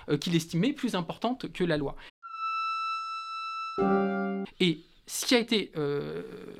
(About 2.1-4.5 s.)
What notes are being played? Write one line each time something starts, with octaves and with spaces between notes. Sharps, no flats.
E6
G3 C#4 G4 F5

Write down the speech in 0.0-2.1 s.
qu'il estimait plus importante que la loi.